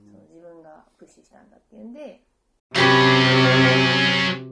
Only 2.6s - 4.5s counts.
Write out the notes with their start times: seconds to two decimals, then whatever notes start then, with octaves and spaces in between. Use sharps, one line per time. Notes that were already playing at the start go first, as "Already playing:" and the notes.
2.75 C3 F#3 C#4 F#4 G4 B4